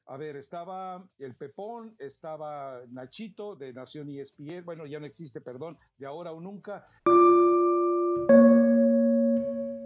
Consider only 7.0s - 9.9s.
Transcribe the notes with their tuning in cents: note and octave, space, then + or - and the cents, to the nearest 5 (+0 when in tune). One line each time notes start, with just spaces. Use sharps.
F4 +0 D5 -10 D6 +10
A#3 +5 C#5 +0